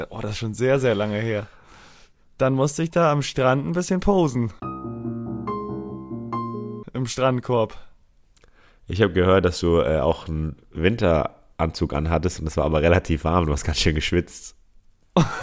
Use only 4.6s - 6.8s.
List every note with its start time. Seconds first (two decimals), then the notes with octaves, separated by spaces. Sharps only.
4.62 C2 D#6
4.84 A#2
5.04 A#2
5.26 C2
5.47 G#3 C6
5.69 C2
5.89 C2
6.10 A#2
6.32 A#2 C6
6.53 G#3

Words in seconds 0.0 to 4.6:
oh, das ist schon sehr, sehr lange her. Dann musste ich da am Strand ein bisschen posen,